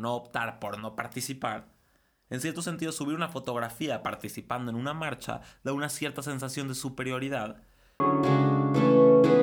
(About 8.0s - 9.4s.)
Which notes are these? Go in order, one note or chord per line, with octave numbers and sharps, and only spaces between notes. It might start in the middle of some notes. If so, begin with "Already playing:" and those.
Already playing: D3 F#3 C#4 E4 G#4
C#3 G#3 D4 F#4
E3 A3 C#4
E3 G#3 B3 G#4 B4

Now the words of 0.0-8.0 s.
no optar por no participar, en cierto sentido subir una fotografía participando en una marcha da una cierta sensación de superioridad.